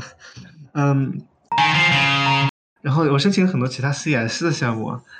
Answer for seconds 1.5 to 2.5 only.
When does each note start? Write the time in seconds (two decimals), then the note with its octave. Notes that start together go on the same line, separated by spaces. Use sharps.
1.52 A#5
1.58 D#3 G#5
1.75 F3
1.92 C#3
2.26 A#5